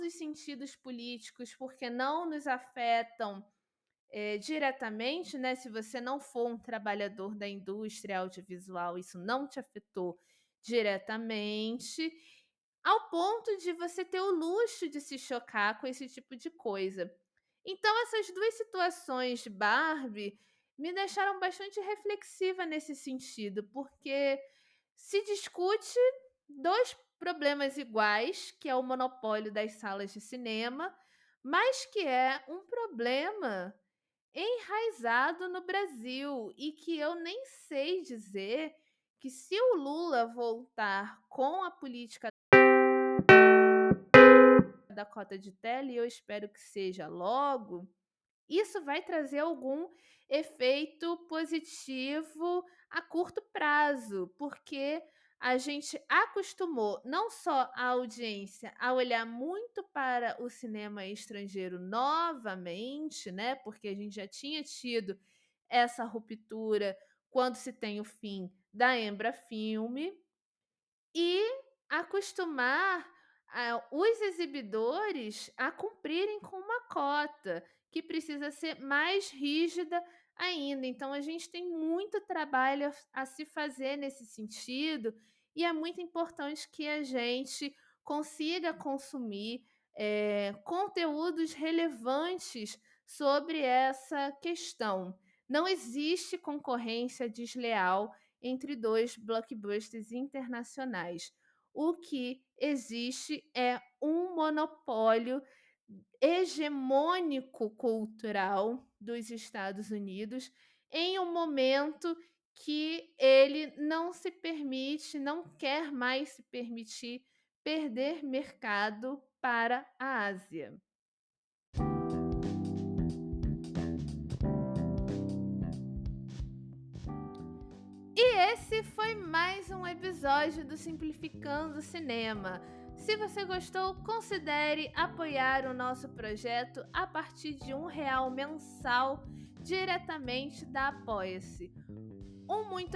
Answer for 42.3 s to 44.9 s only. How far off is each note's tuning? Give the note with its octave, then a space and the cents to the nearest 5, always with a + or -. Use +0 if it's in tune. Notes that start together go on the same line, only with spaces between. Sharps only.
C4 -10 G4 +0
A3 +0 F#4 +45 D#5 -35
C4 -20 G#4 -5 B4 +0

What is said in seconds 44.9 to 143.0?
da cota de tela, e eu espero que seja logo, isso vai trazer algum efeito positivo a curto prazo, porque a gente acostumou não só a audiência a olhar muito para o cinema estrangeiro novamente, né? Porque a gente já tinha tido essa ruptura quando se tem o fim da Embra Filme e acostumar a, os exibidores a cumprirem com uma cota que precisa ser mais rígida ainda. Então, a gente tem muito trabalho a, a se fazer nesse sentido e é muito importante que a gente consiga consumir é, conteúdos relevantes sobre essa questão. Não existe concorrência desleal entre dois blockbusters internacionais. O que existe é um monopólio hegemônico cultural dos Estados Unidos em um momento que ele não se permite, não quer mais se permitir perder mercado para a Ásia. Esse foi mais um episódio do Simplificando Cinema. Se você gostou, considere apoiar o nosso projeto a partir de um real mensal diretamente da Apoia-se. Um muito